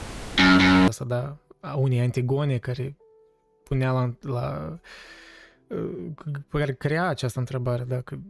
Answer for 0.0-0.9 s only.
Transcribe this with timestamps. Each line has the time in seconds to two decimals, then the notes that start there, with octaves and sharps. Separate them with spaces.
0.39 F#2
0.59 F#2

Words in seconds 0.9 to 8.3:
asta, da, a unei Antigone care punea la, la pe care crea această întrebare, dacă